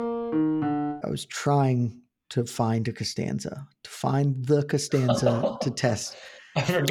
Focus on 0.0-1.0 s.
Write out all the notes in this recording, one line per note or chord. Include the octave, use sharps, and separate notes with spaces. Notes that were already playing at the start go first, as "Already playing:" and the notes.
Already playing: A#3
D#3
D3